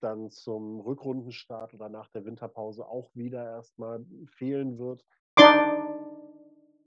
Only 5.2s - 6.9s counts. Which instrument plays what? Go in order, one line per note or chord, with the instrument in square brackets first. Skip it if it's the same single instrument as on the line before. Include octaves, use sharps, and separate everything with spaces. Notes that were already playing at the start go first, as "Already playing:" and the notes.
[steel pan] D4 D#4 D5 C6 D6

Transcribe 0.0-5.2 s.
dann zum Rückrundenstart oder nach der Winterpause auch wieder erstmal fehlen wird